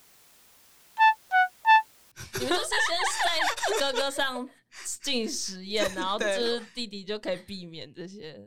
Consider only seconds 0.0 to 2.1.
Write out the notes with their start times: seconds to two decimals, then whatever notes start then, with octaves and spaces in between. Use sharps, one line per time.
0.99 A5
1.33 F#5
1.67 A5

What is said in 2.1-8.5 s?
你们就是先在哥哥上进实验， 然后就是弟弟就可以避免这些。